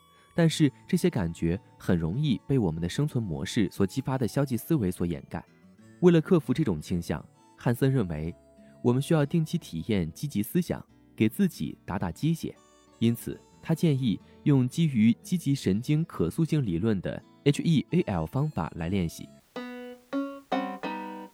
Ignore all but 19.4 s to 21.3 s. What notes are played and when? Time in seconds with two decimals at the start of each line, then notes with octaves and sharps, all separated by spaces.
19.56 B3
20.13 C#4
20.52 G3 C4 C#4 F#5
20.83 G3 B3 D#4